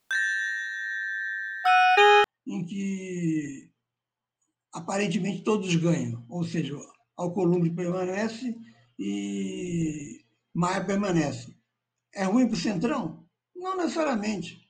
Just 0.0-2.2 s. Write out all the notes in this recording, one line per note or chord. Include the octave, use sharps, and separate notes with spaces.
G6 A6 A#6
F#5 E6 F#6 D#7
G#4 A#6 F7 G7